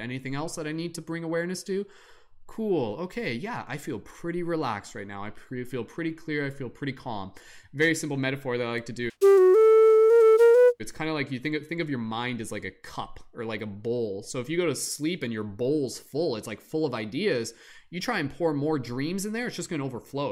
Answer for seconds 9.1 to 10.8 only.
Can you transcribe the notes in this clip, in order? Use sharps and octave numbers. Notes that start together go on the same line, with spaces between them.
G4
F#4
A4
A#4
A4
A#4
B4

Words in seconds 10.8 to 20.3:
It's kind of like you think of, think of your mind as like a cup or like a bowl. So if you go to sleep and your bowl's full, it's like full of ideas. You try and pour more dreams in there, it's just going to overflow.